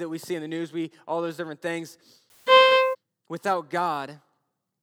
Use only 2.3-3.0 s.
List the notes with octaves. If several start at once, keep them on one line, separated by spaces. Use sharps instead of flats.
C5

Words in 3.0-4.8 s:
Without God,